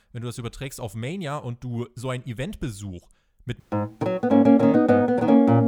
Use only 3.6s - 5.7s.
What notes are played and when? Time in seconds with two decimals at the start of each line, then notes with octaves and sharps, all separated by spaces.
3.72 G#2
4.01 D#3
4.06 F#3
4.23 B3
4.30 G#2 A#3 C#4
4.45 A#3 C#4
4.59 F#3 A#3 C#4
4.63 D#3
4.74 B3 D#4
4.88 G#2 B3 D#4
5.08 B3
5.18 F#3
5.21 D#3 B3
5.28 A#3 C#4
5.47 A#2